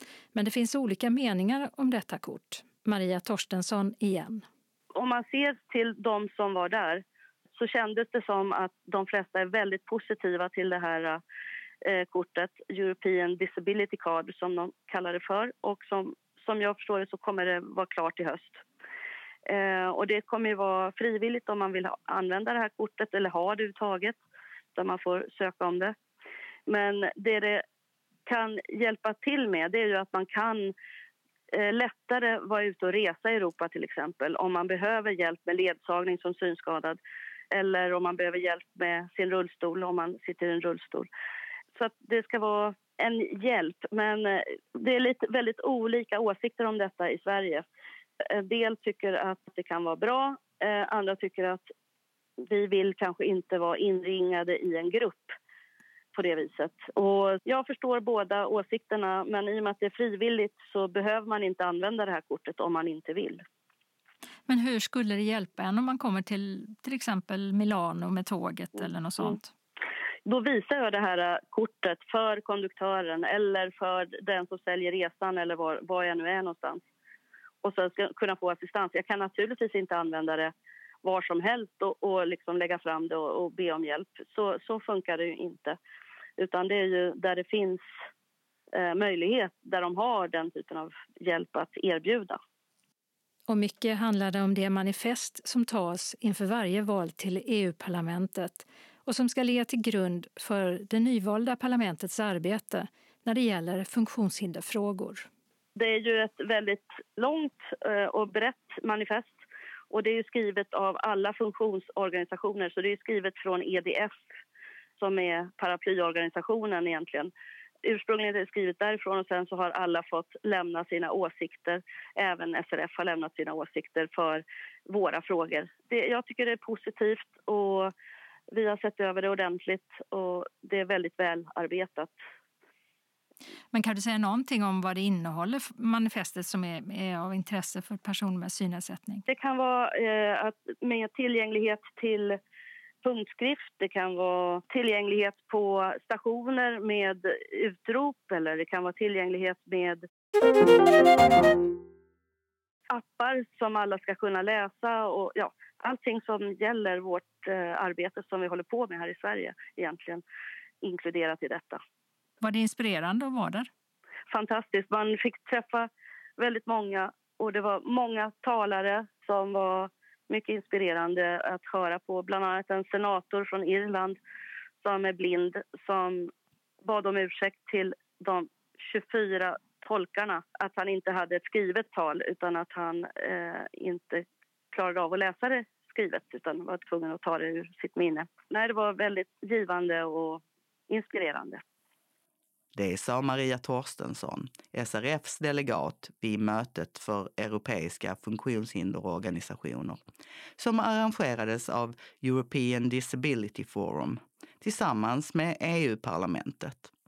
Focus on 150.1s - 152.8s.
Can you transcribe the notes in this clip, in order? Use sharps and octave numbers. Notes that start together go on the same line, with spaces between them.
G#4
C4 A#4
G#4
F3
A#4
G4
F5
D#5
C4
F5
D#2 F5
F5
F3
D#5